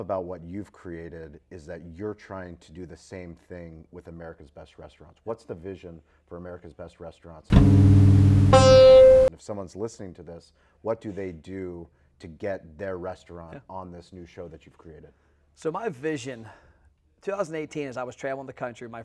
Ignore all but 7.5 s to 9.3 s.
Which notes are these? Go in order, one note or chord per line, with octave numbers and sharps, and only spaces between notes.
G2 C#3
C4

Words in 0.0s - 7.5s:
about what you've created is that you're trying to do the same thing with America's Best Restaurants. What's the vision for America's Best Restaurants?